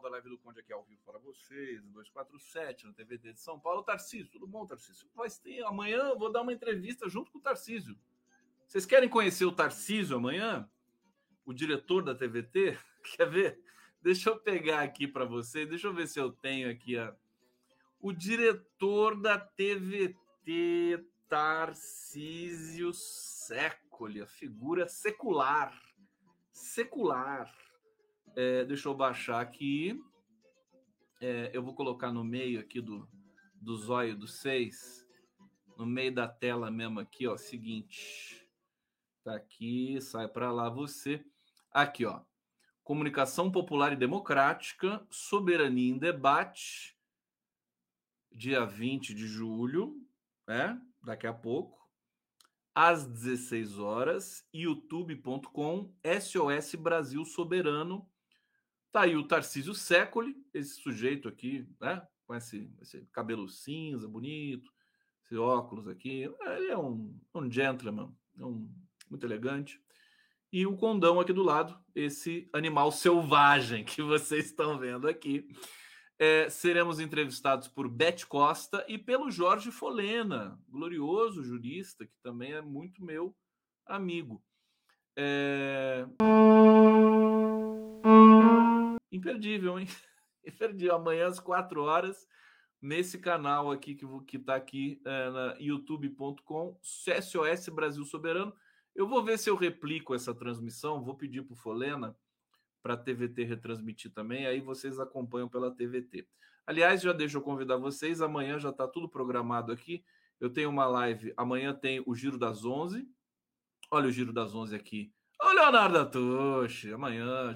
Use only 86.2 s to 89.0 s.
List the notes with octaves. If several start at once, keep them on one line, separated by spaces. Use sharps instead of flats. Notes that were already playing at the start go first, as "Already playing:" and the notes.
Already playing: A3
A3
A#3